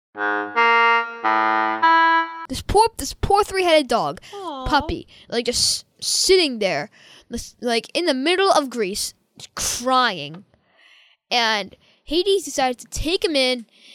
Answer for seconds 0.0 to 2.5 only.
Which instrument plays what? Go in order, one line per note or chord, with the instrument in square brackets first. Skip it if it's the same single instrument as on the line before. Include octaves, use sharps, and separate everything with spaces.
[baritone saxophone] G#2
A#3
A2
E4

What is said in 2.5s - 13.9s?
This poor, this poor three-headed dog, puppy, like just sitting there, like in the middle of Greece, crying. And Hades decided to take him in,